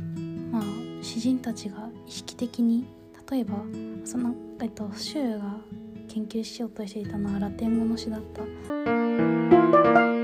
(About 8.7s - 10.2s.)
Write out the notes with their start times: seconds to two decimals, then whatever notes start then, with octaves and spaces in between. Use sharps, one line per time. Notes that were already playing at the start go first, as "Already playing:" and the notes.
Already playing: D4
8.86 A#3
9.19 E3
9.51 E4 F4
9.73 D5
9.85 A#3
9.96 F5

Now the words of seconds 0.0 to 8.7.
まあ、詩人たちが意識的に例えばその、えっと、シューが研究しようとしていたのはラテン語の詩だった